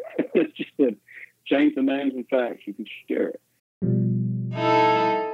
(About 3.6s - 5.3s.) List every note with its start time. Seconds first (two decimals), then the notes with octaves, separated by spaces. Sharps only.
3.82 B2 F3 G3
4.54 D#4 E4 A4